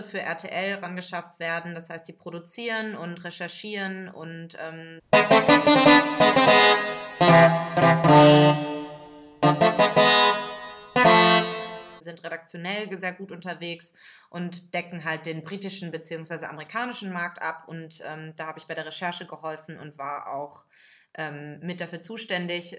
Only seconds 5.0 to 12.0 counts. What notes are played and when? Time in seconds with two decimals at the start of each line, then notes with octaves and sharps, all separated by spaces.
5.13 G#3 B3
5.31 A3 C4
5.48 B3 D4
5.67 D4
5.76 C4
5.86 B3 D4
6.20 G#3 B3
6.36 C4
6.47 G#3 B3
7.21 F3
7.28 C3 E3
7.77 F3
7.82 C3 E3
8.04 E3
8.08 D3 F3
9.43 D3 F3
9.61 F3 A3
9.79 G#3 B3
9.96 G#3 B3
10.96 B3
11.05 F3 A3